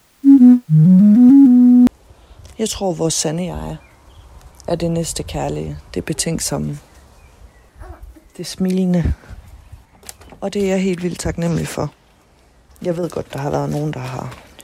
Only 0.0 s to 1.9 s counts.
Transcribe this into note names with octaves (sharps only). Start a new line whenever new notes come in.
C#4
B3
D#3
F#3
G#3
B3
C#4
B3